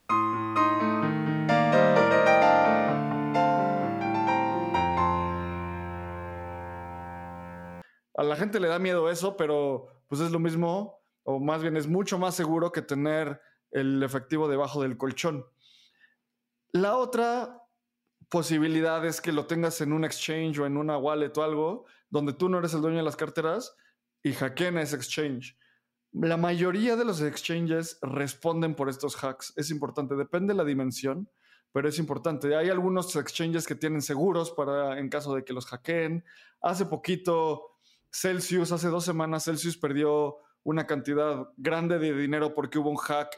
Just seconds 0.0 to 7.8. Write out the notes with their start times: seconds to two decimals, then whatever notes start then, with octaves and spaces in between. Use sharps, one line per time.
0.09 A2 C6 D#6
0.33 A2
0.56 D#4 C6 D#6
0.80 A3
1.02 D#3
1.26 D#3
1.49 A#3 D5 F5
1.72 G3 C5 D#5
1.95 A2 A#4 D5
2.11 C5 D#5
2.19 A2
2.26 D#5 G5
2.42 D4 F5 A5
2.65 A3
2.88 D3
3.11 D3
3.34 C4 F5 A5
3.58 G3
3.81 A2
4.01 A2 G5
4.14 A5
4.27 C4 G5 A#5
4.51 F3
4.74 F2 G5 A#5
4.97 F2 A5 C6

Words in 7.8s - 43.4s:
A la gente le da miedo eso, pero pues es lo mismo, o más bien es mucho más seguro que tener el efectivo debajo del colchón. La otra posibilidad es que lo tengas en un exchange o en una wallet o algo donde tú no eres el dueño de las carteras y hackeen ese exchange. La mayoría de los exchanges responden por estos hacks. Es importante, depende de la dimensión, pero es importante. Hay algunos exchanges que tienen seguros para en caso de que los hackeen. Hace poquito, Celsius, hace dos semanas, Celsius perdió una cantidad grande de dinero porque hubo un hack